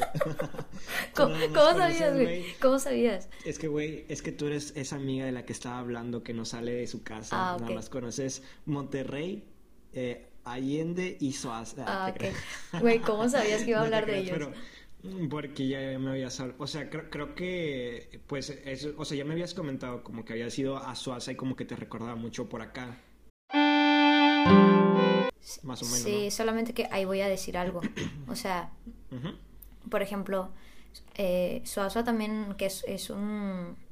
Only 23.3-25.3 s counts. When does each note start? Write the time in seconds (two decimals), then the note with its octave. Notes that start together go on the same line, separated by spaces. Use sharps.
23.53 D4 G5
24.45 F3 G3
24.94 C4 B4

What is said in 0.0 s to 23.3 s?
¿Cómo, sabías, güey? ¿Cómo sabías? Es que, güey, es que tú eres esa amiga de la que estaba hablando que no sale de su casa. Ah, ok. Nada más conoces Monterrey, eh, Allende y Suaza. Ah, ok. Güey, ¿cómo sabías que iba a No hablar de creas, ellos? Pero, porque ya me habías hablado. O sea, creo, creo que, pues, eso, o sea, ya me habías comentado como que habías ido a Suaza y como que te recordaba mucho por acá.